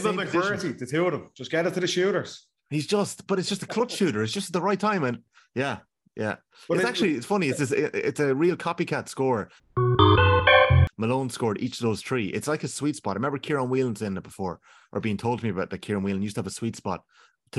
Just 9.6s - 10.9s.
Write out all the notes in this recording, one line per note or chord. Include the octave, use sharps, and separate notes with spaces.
B2 F#4
G2 D#4 F#4 G#4 C6 D6
F#2 B4 A5 C6
C5 D5 F#5 G5 C6 C#6
F2 C3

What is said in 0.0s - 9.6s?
Him same. McBrearty, the two of them, just get it to the shooters. He's just, but it's just a clutch shooter. It's just at the right time, and yeah, yeah. But it's it- actually it's funny. It's this, it- it's a real copycat score.